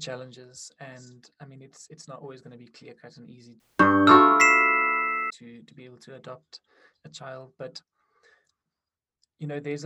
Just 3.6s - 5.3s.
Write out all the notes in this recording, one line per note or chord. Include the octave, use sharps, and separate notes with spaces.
G2 D4 C#6 G6
A3 F4 F#4 B5 D6 E6 F6
B6 C7 E7